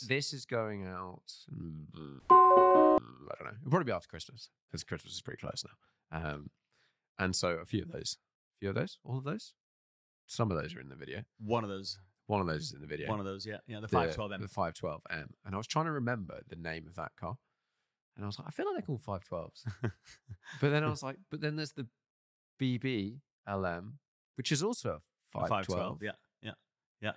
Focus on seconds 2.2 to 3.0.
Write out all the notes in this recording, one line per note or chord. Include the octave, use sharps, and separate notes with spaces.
F#4 C6
C#5
F#4
D#4 C#5